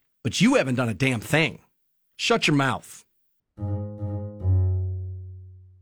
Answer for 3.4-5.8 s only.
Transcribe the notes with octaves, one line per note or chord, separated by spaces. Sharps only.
G#2
G#2
F#2